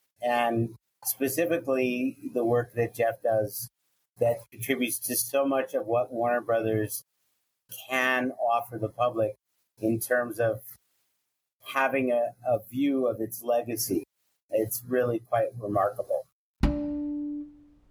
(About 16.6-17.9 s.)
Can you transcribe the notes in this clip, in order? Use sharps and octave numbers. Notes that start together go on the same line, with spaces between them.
D4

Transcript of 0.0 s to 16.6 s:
And specifically the work that Jeff does that contributes to so much of what Warner Brothers can offer the public in terms of having a, a view of its legacy. It's really quite remarkable.